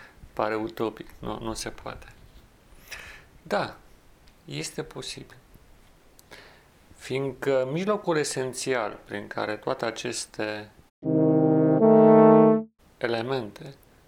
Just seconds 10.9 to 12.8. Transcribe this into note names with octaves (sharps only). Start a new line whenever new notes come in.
C2 C3 D#3
D#2 D#3 A3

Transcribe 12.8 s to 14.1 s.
elemente